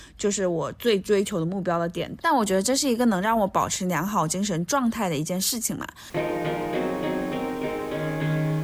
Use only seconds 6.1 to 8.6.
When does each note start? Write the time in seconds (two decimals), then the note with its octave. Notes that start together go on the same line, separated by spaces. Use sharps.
6.14 F3 G#3 D#4 A#4
6.45 F3 G#3 D#4 A#4
6.73 F#3 C4 D#4 G#4
7.03 F#3 C4 D#4 G#4
7.32 G#3 C4 D#4 A#4
7.61 G#3 C4 D#4 A#4
7.91 D#3 G#3 C#4 G#4
8.20 D#3 G#3 C#4 G#4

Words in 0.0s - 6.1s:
就是我最追求的目标的点，但我觉得这是一个能让我保持良好精神状态的一件事情嘛。